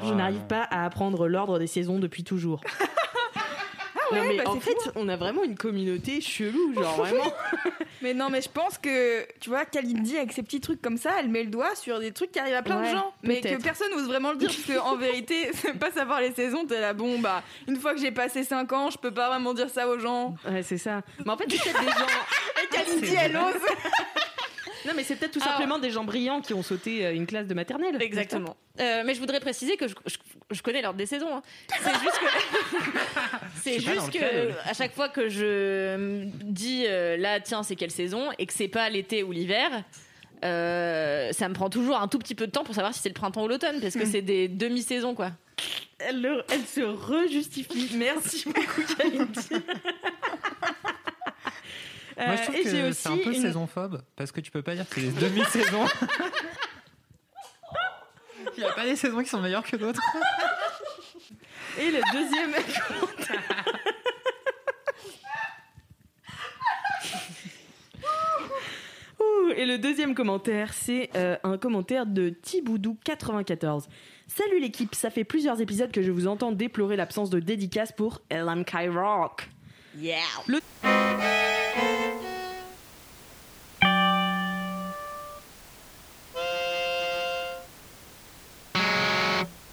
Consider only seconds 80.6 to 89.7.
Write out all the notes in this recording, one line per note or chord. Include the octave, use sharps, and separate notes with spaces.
G#3 C4 F4 F#4 B4 D#5
A4 D#5 E5 F#5 G#5
A#3 B3 A4 C5
F#4
F#3 D5 G5
C5 F5
F#3 G#3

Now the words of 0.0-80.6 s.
je n'arrive pas à apprendre l'ordre des saisons depuis toujours. non mais bah, en fait, on a vraiment une communauté chelou, genre vraiment. Mais non, mais je pense que, tu vois, Kalindi, avec ses petits trucs comme ça, elle met le doigt sur des trucs qui arrivent à plein Ouais, de gens. Mais que personne n'ose vraiment le dire, parce que, en vérité, c'est pas savoir les saisons, t'es là, bon, bah, une fois que j'ai passé 5 ans, je peux pas vraiment dire ça aux gens. Ouais, c'est ça. Mais en fait, c'est peut-être des gens. Et Kalindi, elle ose. Non, mais c'est peut-être tout Alors- simplement des gens brillants qui ont sauté euh, une classe de maternelle. Exactement. Euh, mais je voudrais préciser que je, je, je connais l'ordre des saisons. hein. C'est juste que, c'est juste à chaque fois que je me dis euh, là, tiens, c'est quelle saison et que c'est pas l'été ou l'hiver. euh, ça me prend toujours un tout petit peu de temps pour savoir si c'est le printemps ou l'automne parce que c'est des demi-saisons quoi. Elle, le- elle se rejustifie. Merci beaucoup, Kalindi. Moi, je Euh, trouve et que c'est un peu une- saisonphobe parce que tu peux pas dire que c'est des demi-saisons. Il n'y a pas des saisons qui sont meilleures que d'autres. Et le deuxième commentaire. Et le deuxième commentaire, c'est euh, un commentaire de Tiboudou94. Salut l'équipe, ça fait plusieurs épisodes que je vous entends déplorer l'absence de dédicace pour LMK Rock. Yeah. Le